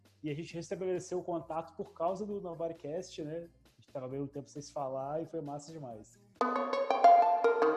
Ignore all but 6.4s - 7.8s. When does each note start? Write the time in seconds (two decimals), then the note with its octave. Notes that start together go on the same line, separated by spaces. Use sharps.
6.41 B3
6.56 C#5
6.73 C#5
6.90 G5
7.04 F5
7.22 A5
7.44 A#4
7.62 D#3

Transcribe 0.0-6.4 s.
E a gente restabeleceu o contato por causa do Nobodycast, né? A gente tava vendo o tempo sem se falar e foi massa demais.